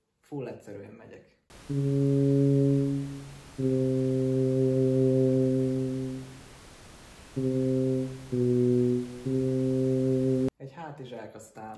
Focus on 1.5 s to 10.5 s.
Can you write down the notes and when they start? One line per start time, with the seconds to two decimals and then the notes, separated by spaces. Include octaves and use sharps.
1.70 C#3
3.59 C3
7.37 C3
8.32 B2
9.26 C3